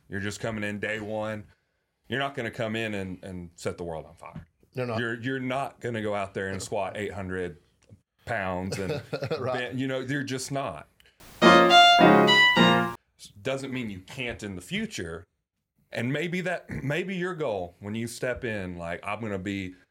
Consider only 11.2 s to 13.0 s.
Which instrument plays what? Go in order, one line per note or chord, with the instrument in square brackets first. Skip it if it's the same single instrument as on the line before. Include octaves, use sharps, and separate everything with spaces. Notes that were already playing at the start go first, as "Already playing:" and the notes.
[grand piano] F3 A#3 C#4 F4 [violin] D#5
[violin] F5
[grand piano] C#3 F3 G#3 D#4 F#4
[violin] B5
[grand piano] A#2 F3 A#3 F4 [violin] A#5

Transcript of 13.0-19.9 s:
Doesn't mean you can't in the future. And maybe that maybe your goal when you step in, like I'm going to be